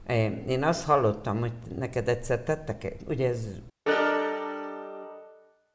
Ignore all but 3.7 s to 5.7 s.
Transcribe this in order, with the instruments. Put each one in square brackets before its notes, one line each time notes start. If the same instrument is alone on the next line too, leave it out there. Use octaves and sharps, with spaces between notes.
[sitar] G3 D4 A#4 [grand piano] A4 D#5 F#6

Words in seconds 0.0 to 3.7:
Én azt hallottam, hogy neked egyszer tettek, ugye ez